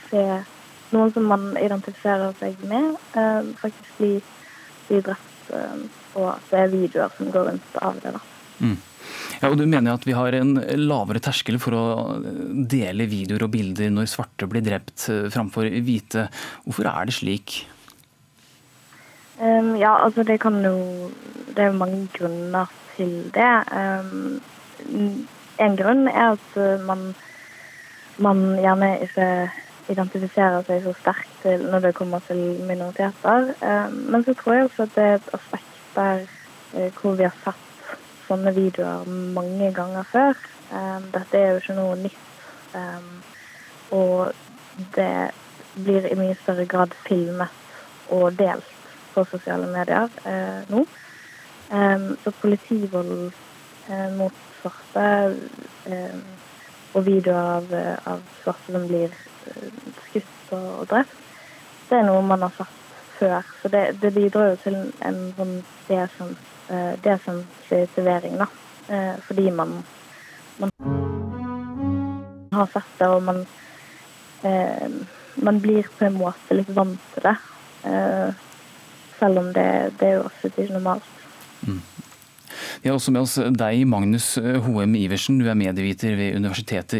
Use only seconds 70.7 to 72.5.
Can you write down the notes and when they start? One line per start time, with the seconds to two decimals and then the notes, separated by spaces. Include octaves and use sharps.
70.82 F#2 C#3 A3
71.29 B3
71.75 G2 C#4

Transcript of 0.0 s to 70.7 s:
se noen som man identifiserer seg med, um, faktisk bli, bli drept. Og at det er videoer som går rundt av det. da. Mm. Ja, og Du mener at vi har en lavere terskel for å dele videoer og bilder når svarte blir drept eh, framfor hvite. Hvorfor er det slik? Um, ja, altså det kan jo Det er mange grunner til det. Um, en grunn er at eh, man, man gjerne ikke identifiserer seg så sterkt når det kommer til minoriteter. Um, men så tror jeg også at det er et aspekt der uh, hvor vi har sett sånne videoer mange ganger før. Dette er jo ikke noe nytt. Og det blir i mye større grad filmet og delt på sosiale medier eh, nå. Um, så politivold eh, mot svarte og videoer av, av, svarte som blir skutt og, og, drept, det er noe man har sett før. Så det, det bidrar jo til en, sånn Eh, servering, da. Eh, fordi man, man,